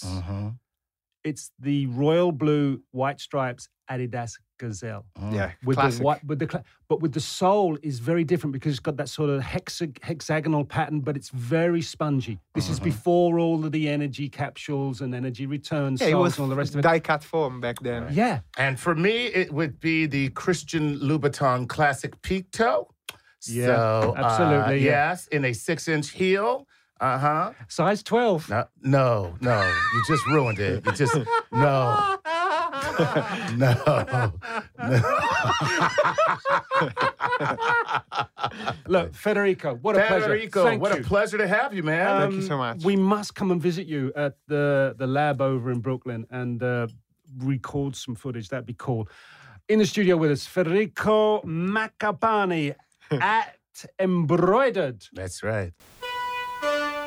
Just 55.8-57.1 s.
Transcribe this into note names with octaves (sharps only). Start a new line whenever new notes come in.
B4
D4